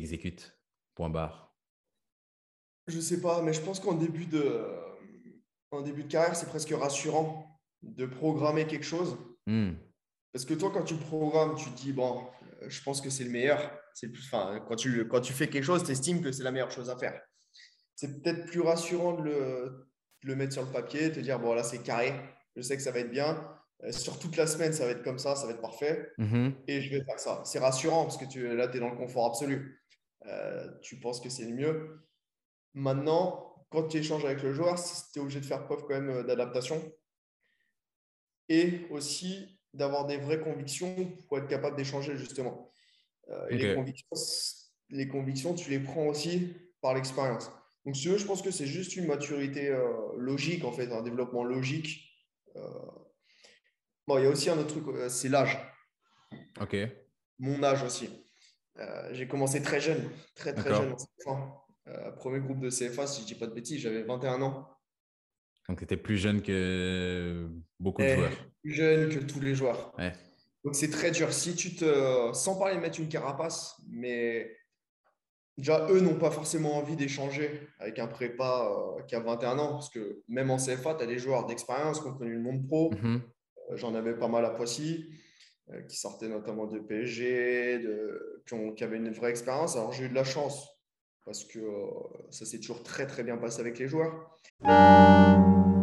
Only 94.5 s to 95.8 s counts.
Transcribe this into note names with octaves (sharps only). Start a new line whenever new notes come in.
F#2 G3 D4 A#4 G#5